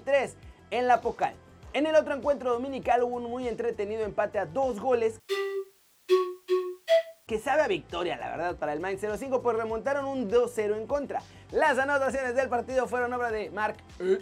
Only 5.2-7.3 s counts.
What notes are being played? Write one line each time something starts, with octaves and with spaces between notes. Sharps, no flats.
G4
F#4
F#4
E5